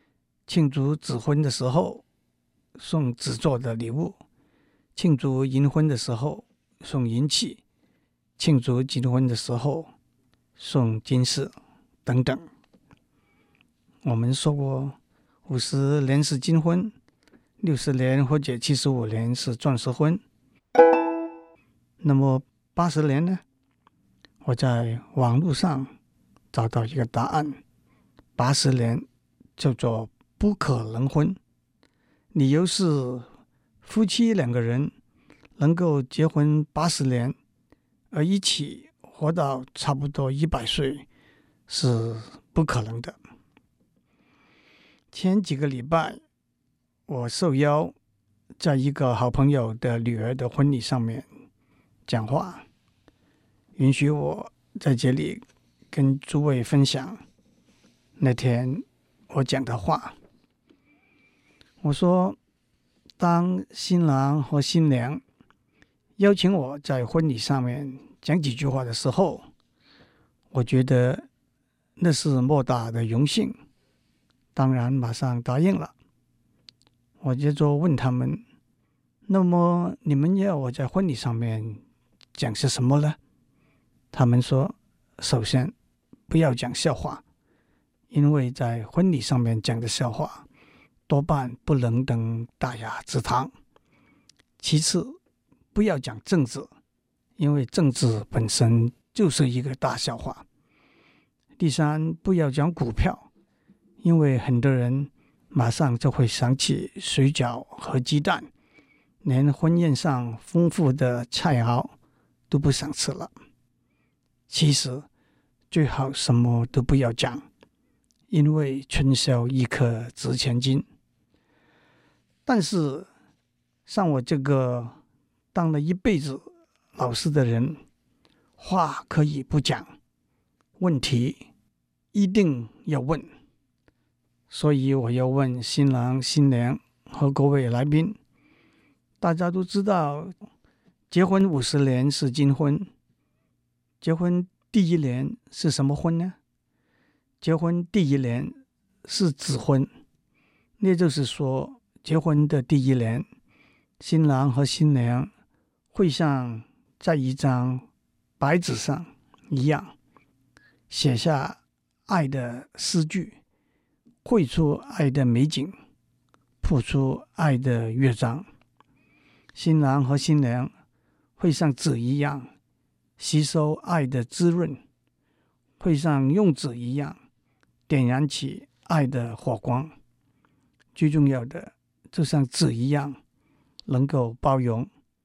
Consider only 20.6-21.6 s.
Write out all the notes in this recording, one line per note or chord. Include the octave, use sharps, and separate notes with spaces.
F#5
E4 B4 G#5
A5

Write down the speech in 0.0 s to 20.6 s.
庆祝纸婚的时候送纸做的礼物，庆祝银婚的时候送银器，庆祝金婚的时候送金饰。等等，我们说过，五十年是金婚，六十年或者七十五年是钻石婚，